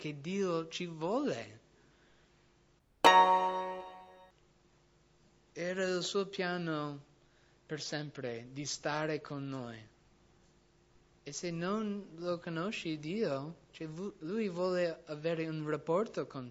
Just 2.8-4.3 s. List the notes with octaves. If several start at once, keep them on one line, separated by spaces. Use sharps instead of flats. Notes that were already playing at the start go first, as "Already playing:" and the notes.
F#3 A#5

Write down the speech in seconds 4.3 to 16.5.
Era il suo piano per sempre di stare con noi. E se non lo conosci Dio, cioè lui vuole avere un rapporto con